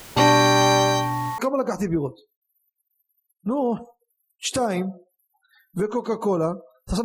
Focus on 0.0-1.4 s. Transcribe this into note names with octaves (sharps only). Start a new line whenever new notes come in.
B2 G3 C4 D4 G5 A5 C#6 A#6